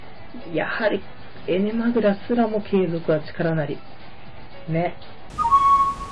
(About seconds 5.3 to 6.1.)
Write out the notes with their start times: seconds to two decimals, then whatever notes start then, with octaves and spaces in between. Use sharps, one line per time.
5.38 D#6
5.44 A#5
5.49 C#6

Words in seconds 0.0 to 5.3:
やはり、エネマグラすらも継続は力なり。ね。